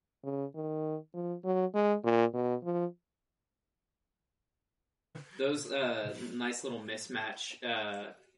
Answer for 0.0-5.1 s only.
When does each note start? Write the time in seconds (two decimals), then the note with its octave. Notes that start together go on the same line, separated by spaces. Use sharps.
0.24 C#3
0.55 D#3
1.14 F3
1.44 F#3
1.74 G#3
2.04 A#2
2.34 B2
2.64 F3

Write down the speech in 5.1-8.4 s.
those uh, nice little mismatch uh,